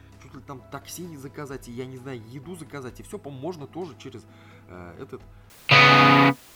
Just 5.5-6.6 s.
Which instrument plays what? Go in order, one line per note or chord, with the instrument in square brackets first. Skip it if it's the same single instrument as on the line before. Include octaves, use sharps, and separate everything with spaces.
[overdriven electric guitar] C#3 B3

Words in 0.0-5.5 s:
чуть ли там такси заказать, и я не знаю, еду заказать, и все, по можно тоже через э, этот